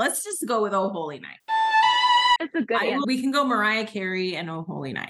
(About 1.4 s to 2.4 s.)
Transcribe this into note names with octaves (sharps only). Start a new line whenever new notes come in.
A5
B5